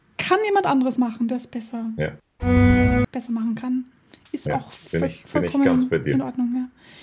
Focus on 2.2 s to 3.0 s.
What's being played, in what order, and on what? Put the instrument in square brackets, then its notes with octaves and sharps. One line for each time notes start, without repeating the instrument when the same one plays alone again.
[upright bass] F#2 [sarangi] B3
[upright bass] G2
G#2
A2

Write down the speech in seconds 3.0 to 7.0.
besser machen kann. Ist ja, auch bin ich, vollkommen in Ordnung. Ja.